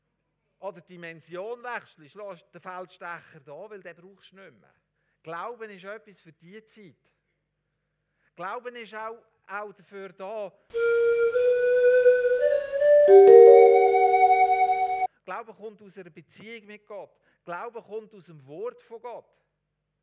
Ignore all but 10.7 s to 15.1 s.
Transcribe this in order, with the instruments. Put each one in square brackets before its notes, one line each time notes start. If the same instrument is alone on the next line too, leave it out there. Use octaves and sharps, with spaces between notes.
[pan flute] A#4
B4
D5
C#5
D5
[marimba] G4 [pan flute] F#5
[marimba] A#4
C#5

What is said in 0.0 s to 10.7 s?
oder die Dimension wechselst, lässt den Feldstecher da, weil den brauchst du nicht mehr. Glauben ist etwas für diese Zeit. Glauben ist auch, auch dafür da.